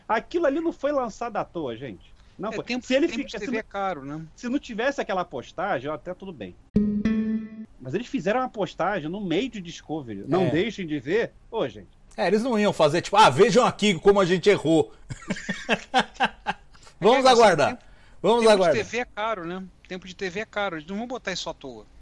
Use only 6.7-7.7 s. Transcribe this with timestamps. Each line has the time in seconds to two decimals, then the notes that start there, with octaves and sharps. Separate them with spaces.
6.76 G#3
7.05 A3